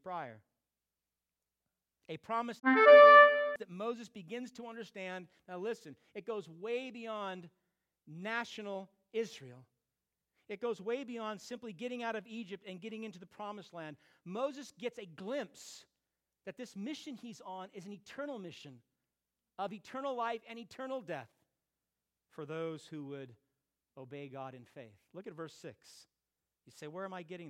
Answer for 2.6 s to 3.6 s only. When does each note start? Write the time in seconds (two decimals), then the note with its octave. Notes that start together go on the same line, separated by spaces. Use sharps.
2.65 C4
2.75 A4
2.86 D5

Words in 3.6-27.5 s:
that Moses begins to understand. Now, listen, it goes way beyond national Israel. It goes way beyond simply getting out of Egypt and getting into the promised land. Moses gets a glimpse that this mission he's on is an eternal mission of eternal life and eternal death for those who would obey God in faith. Look at verse 6. You say, Where am I getting